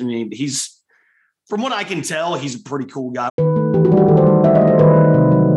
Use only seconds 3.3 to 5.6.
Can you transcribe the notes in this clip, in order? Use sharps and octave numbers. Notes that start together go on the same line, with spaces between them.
D#3 B4
A3
E3 G4
F#4
G3
G4
D#3 A4
C5
G3
A3 E5
D#5
A3
C5
D#3 B4
D#3
C3
F#3